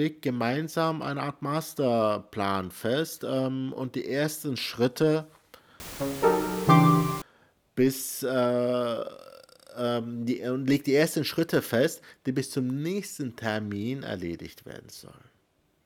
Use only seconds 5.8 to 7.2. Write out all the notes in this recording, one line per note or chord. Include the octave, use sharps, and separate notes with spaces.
C#3
F#3 D#4 G4 A4 A#4
C#3 E3 D4 G4 C6 D6